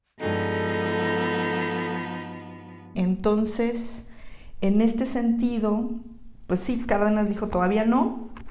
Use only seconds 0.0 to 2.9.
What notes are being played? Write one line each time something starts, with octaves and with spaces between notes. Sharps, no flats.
G2 F3 G#3 B3 D#4 F#4 A4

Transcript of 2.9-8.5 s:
Entonces, en este sentido, pues sí, Cárdenas dijo, todavía no,